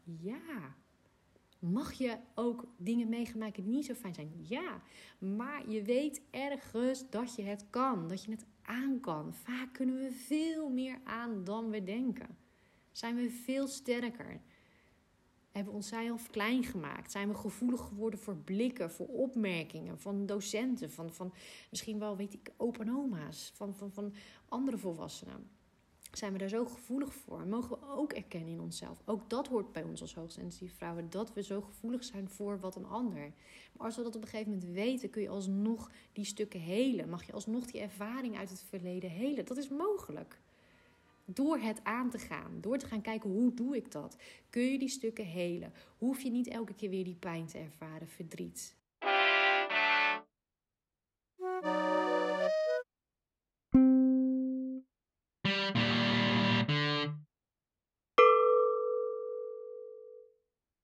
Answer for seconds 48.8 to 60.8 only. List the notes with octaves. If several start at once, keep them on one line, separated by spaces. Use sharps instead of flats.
C4 D4 E4 F4 G4
F#3 A3 D4
F#4
F#3 D#4 D5
B4
D#5
B4
C4
G3
A#2 G3
D3
A4 B4 D6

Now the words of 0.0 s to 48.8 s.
Ja. Mag je ook dingen meegemaakt die niet zo fijn zijn? Ja, maar je weet ergens dat je het kan, dat je het aan kan. Vaak kunnen we veel meer aan dan we denken. Zijn we veel sterker? Hebben we onszelf klein gemaakt? Zijn we gevoelig geworden voor blikken, voor opmerkingen van docenten, van, van misschien wel, weet ik, opa oma's, van, van, van andere volwassenen? Zijn we daar zo gevoelig voor? Mogen we ook erkennen in onszelf? Ook dat hoort bij ons als hoogsensitieve vrouwen, dat we zo gevoelig zijn voor wat een ander. Maar als we dat op een gegeven moment weten, kun je alsnog die stukken helen. Mag je alsnog die ervaring uit het verleden helen? Dat is mogelijk. Door het aan te gaan, door te gaan kijken hoe doe ik dat, kun je die stukken helen. Hoef je niet elke keer weer die pijn te ervaren, verdriet.